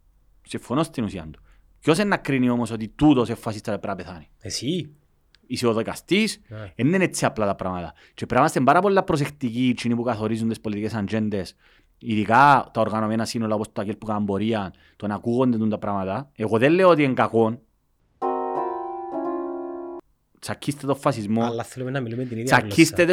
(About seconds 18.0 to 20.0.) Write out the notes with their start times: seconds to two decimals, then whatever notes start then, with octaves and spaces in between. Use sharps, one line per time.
18.22 C4 F#4 A#4 D#5
18.55 F4 G5 B5 E6
19.12 C#4 D#4 E4
19.25 F4